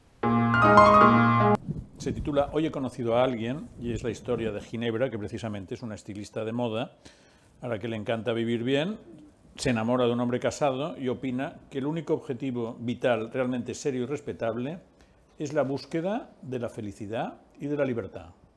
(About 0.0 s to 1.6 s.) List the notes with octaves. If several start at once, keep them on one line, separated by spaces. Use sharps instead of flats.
A#2
F6
G#3 D#4 D#6
C6
C#6
D#6
A#2 F6
G#3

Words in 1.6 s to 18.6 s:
se titula Hoy he conocido a alguien y es la historia de Ginebra, que precisamente es una estilista de moda, a la que le encanta vivir bien, se enamora de un hombre casado y opina que el único objetivo vital realmente serio y respetable es la búsqueda de la felicidad y de la libertad.